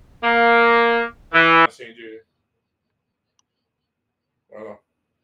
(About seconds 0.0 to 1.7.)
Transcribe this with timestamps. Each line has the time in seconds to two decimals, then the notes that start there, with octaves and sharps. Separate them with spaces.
0.24 A#3
1.34 E3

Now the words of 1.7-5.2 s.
Assim, de. Vai lá.